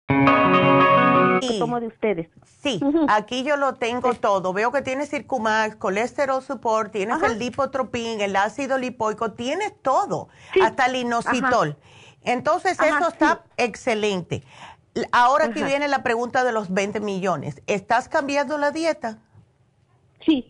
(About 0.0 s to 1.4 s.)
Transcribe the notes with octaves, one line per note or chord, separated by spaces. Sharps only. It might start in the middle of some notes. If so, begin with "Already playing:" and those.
C#3
B3 C#5 D#5
F#3
C#5 D#5
C#3
C#3 C#5 D#5
B3
F#3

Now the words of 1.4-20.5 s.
que tomo de ustedes. Sí, aquí yo lo tengo todo. Veo que tienes Circumax, colesterol support, tienes el lipotropín, el ácido lipoico, tienes todo, hasta el inositol. Entonces, eso está excelente. Ahora que viene la pregunta de los 20 millones, ¿estás cambiando la dieta? Sí,